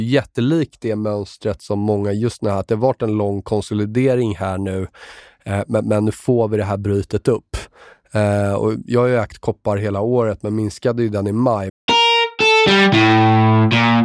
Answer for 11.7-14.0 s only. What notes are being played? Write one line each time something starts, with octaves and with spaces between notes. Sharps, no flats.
A#4
A4
G3
A2
A#2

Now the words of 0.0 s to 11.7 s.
jättelikt det mönstret som många just nu har, att det har varit en lång konsolidering här nu, eh, men, men, nu får vi det här brytet upp. Eh, och jag har ju ägt koppar hela året men minskade ju den i maj,